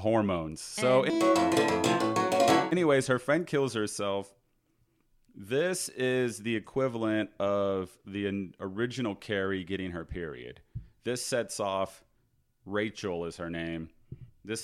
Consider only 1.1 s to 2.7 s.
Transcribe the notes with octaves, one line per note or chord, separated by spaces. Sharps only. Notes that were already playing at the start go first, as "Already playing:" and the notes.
Already playing: E4
F#3
F2
F3
D3
F2
C3 F3
A2
F#3
F#2 F#4
F4
D3 F#3 E4